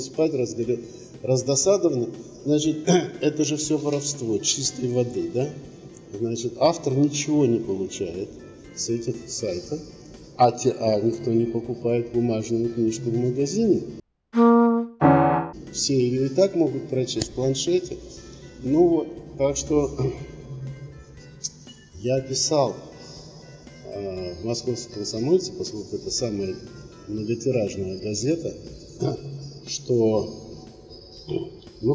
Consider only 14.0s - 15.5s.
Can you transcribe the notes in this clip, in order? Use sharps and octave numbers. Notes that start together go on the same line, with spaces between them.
A#3
E2 D3 C#4 F#5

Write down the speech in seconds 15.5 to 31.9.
Все ее и так могут прочесть в планшете. Ну вот, так что я писал в московском комсомольце, поскольку это самое многотиражная газета, что ну